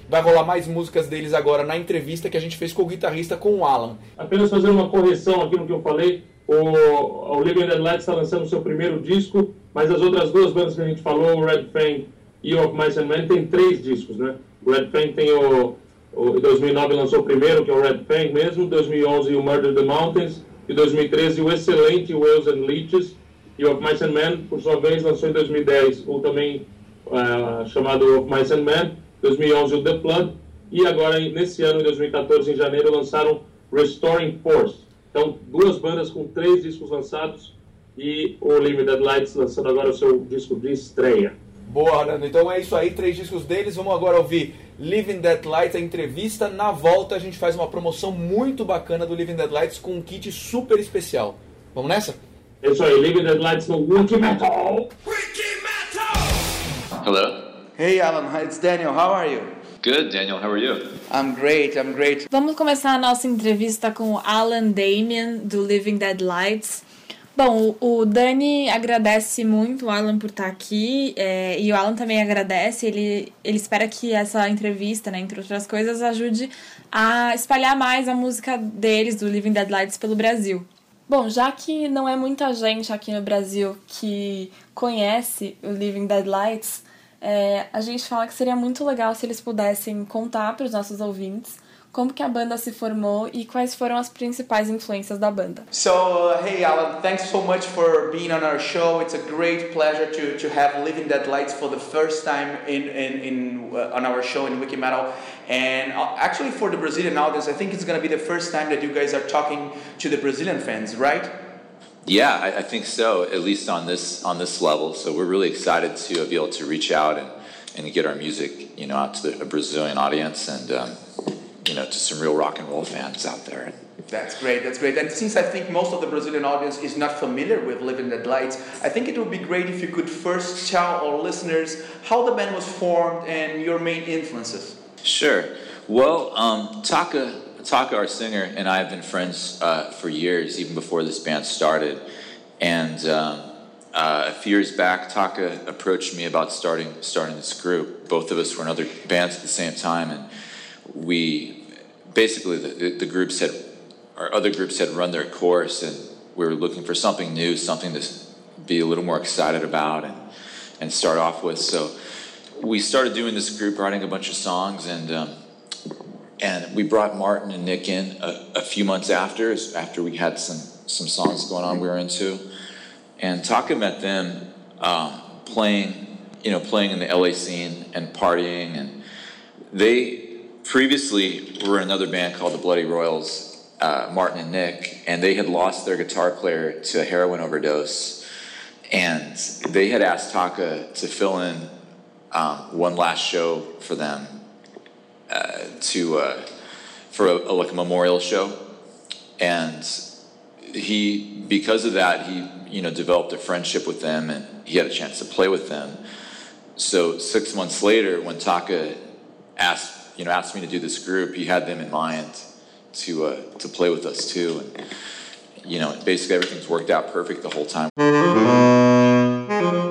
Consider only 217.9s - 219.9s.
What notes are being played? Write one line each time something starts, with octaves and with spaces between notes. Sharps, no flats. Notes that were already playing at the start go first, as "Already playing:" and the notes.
D3
D3
F3
A2
B2
G#3
F3
F3